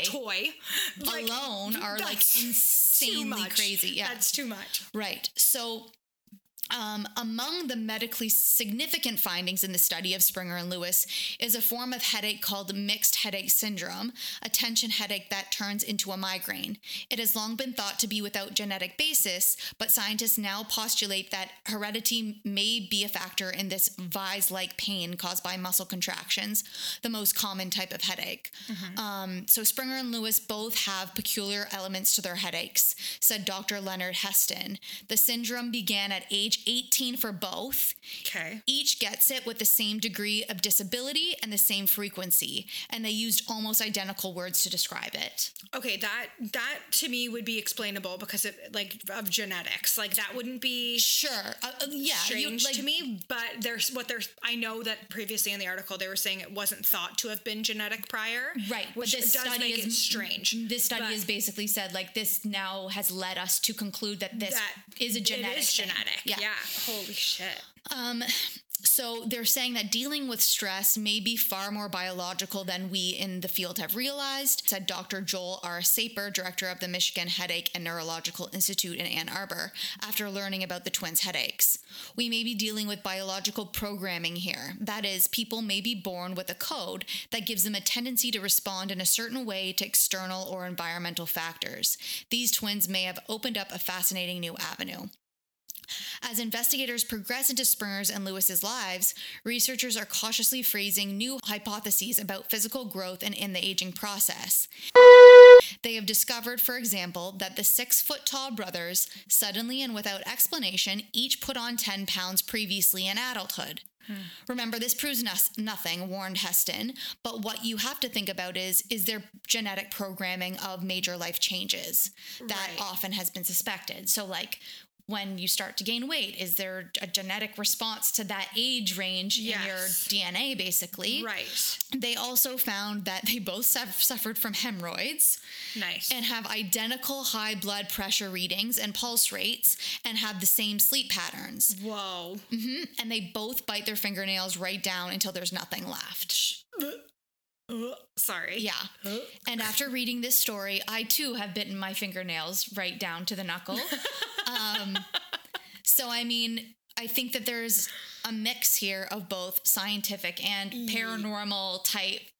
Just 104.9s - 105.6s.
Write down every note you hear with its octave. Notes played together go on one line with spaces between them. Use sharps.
B4